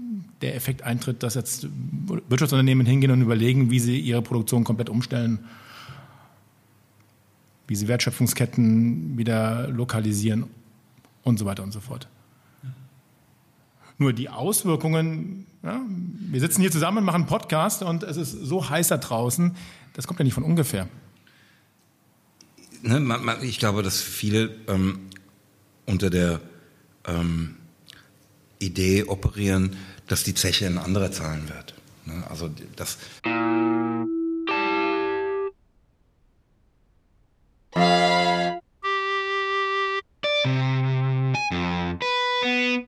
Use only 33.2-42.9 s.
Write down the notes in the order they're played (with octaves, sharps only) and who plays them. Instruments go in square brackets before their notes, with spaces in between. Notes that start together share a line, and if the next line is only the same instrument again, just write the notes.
[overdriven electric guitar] A#2 [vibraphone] E4
[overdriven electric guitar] G4 A5
[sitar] F2 [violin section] F5 B5
[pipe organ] G4
[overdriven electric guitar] D5
C3
G#5
F2
B4
B3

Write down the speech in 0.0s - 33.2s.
der Effekt eintritt, dass jetzt Wirtschaftsunternehmen hingehen und überlegen, wie sie ihre Produktion komplett umstellen, wie sie Wertschöpfungsketten wieder lokalisieren und so weiter und so fort. Nur die Auswirkungen, ja, wir sitzen hier zusammen, machen einen Podcast und es ist so heiß da draußen, das kommt ja nicht von ungefähr. Ne, man, man, ich glaube, dass viele ähm, unter der ähm, Idee operieren, dass die Zeche ein anderer zahlen wird. Ne? Also dass